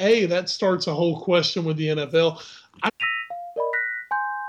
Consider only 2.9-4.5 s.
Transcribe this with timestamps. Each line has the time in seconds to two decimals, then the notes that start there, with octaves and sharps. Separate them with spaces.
3.00 E6 A#6 B6 D#7 F7
3.30 F5
3.56 A#4 D5 D#5 B5
3.73 F#6 A#6 B6
4.11 G#5 C6 G6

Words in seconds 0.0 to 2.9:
A, that starts a whole question with the NFL. I